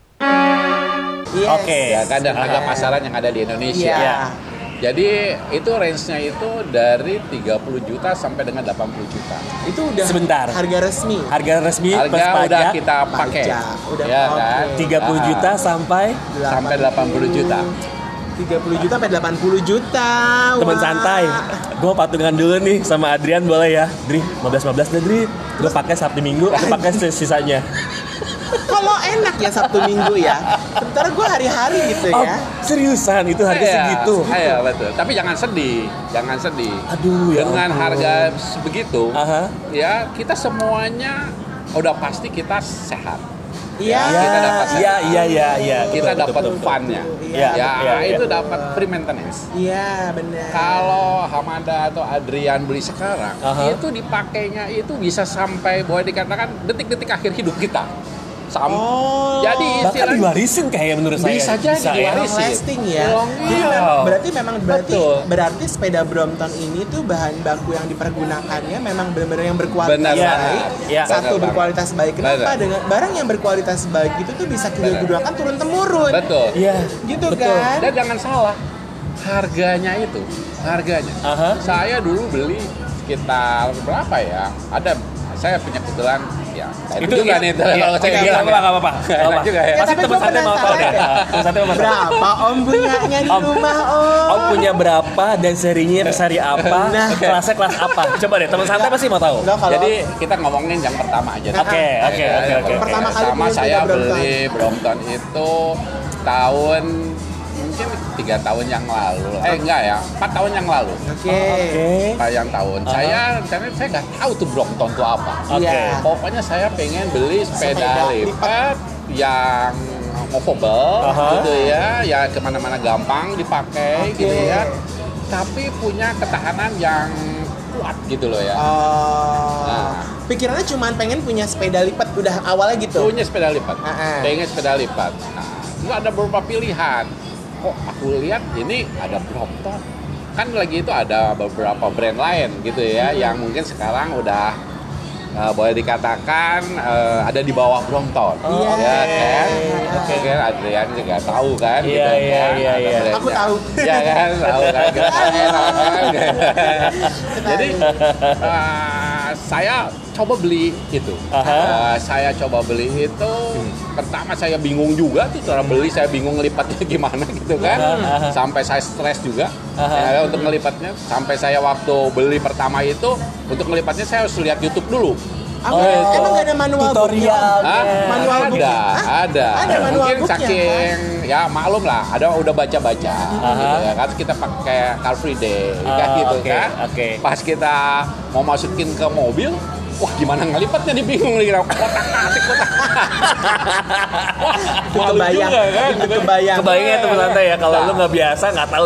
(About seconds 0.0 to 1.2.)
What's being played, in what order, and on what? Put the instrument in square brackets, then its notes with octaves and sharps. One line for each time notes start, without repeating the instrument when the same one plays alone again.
[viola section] F#3 C#4 D5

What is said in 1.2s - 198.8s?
Yes. Oke. Ya kan dan harga Iya. pasaran yang ada di Indonesia. Iya. Jadi itu range-nya itu dari 30 juta sampai dengan 80 juta. Itu udah Sebentar. harga resmi. Harga resmi plus Harga udah pajak kita pakai. Pajak, udah ya kan? 30 Ah, juta sampai sampai 80 juta. 30 juta sampai 80 juta. teman Wah. santai. Gue patungan dulu nih sama Adrian boleh ya, Dri. 15-15 deh Dri. Gue pakai Sabtu Minggu, gue pakai sisanya. Kalau enak ya Sabtu Minggu ya. Sebentar gue hari-hari gitu Om, ya. seriusan itu harga Iya, segitu. Iya betul. Tapi jangan sedih, jangan sedih. Aduh ya. Dengan ampun. harga sebegitu, Aha. ya kita semuanya udah pasti kita sehat. Iya. Ya, kita dapat Iya, iya, iya, iya. Kita Betul, dapat fun-nya. Iya, ya, iya, iya. itu dapat free maintenance. Iya benar. Kalau Hamada atau Adrian beli sekarang, Aha. itu dipakainya itu bisa sampai boleh dikatakan detik-detik akhir hidup kita. Sam Oh. Jadi Bahkan diwarisin kayak menurut saya. Bisa jadi ya. diwarisin. long lasting ya. Long, Jadi iya. memang, berarti memang berarti Betul. berarti sepeda Brompton ini tuh bahan baku yang dipergunakannya memang benar-benar yang berkualitas Benar baik. Iya. Satu Benar berkualitas baik. Kenapa Benar. dengan barang yang berkualitas baik itu tuh bisa kita gunakan turun temurun. Betul. Iya. Gitu betul. kan? Dan jangan salah, harganya itu, harganya. Aha. Saya dulu beli sekitar berapa ya? Ada saya punya kebetulan ya. Itu juga iya, nih iya, kalau saya iya, bilang. nggak apa-apa, nggak Enak apa-apa. juga ya. Ya, Pasti teman santai mau tahu deh. penasaran Teman santai mau tahu. Berapa om punyanya di rumah om? Om punya berapa dan serinya seri apa? Nah. Kelasnya kelas apa? Coba deh, teman santai pasti mau tahu. Enggak Jadi kita ngomongin yang pertama aja. deh. Oke, oke, Ya, oke, oke. Pertama kali saya beli Brompton itu tahun mungkin tiga tahun yang lalu. Eh enggak ya, empat tahun yang lalu. Oke. Oke. Pak yang tahun. Aha. Saya saya saya nggak tahu tuh Brompton itu apa. Oke. Iya. Pokoknya saya pengen beli sepeda, Sepeda lipat yang movable Aha. gitu ya, ya ke mana-mana gampang dipakai Oke. gitu ya. Tapi punya ketahanan yang kuat gitu loh ya. Oh. Nah. Pikirannya cuma pengen punya sepeda lipat udah awalnya gitu. Punya sepeda lipat. Ah, ah. Pengen sepeda lipat. Nah, itu ada beberapa pilihan. Kok aku lihat ini ada Brompton. Kan lagi itu ada beberapa brand lain gitu ya Hmm. yang mungkin sekarang udah eh, boleh dikatakan eh, ada di bawah Brompton. Oh, ya oke. kan? Oke kan Adrian juga tahu kan Iya, gitu iya, kan. iya, iya. brandnya. Aku tahu. Iya kan, tahu kan. Kita enak kan. Jadi eh, saya coba beli itu. Eh, saya coba beli itu. Pertama saya bingung juga tuh cara beli. Saya bingung ngelipatnya gimana gitu kan. Aha. Sampai saya stres juga Aha. ya, untuk ngelipatnya. Sampai saya waktu beli pertama itu untuk ngelipatnya saya harus lihat YouTube dulu. Apa? Oh, itu. Emang gak ada manual Tutorial. Hah? Manual ada? Hah? ada. Ada manual Mungkin saking ya maklum lah, ada udah baca-baca gitu ya. Kan kita pakai Car Free Day Ah, kan gitu oke, kan. oke. Pas kita mau masukin ke mobil, wah gimana ngelipatnya dia bingung lagi kotak atik kotak. wah, kebayang, juga kan. itu kebayang. Kebayangnya teman santai ya kalau Nah. lu nggak biasa nggak tahu